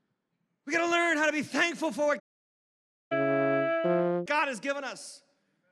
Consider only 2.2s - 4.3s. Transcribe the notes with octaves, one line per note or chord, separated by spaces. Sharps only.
C#3 E4
F3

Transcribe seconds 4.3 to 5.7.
God has given us.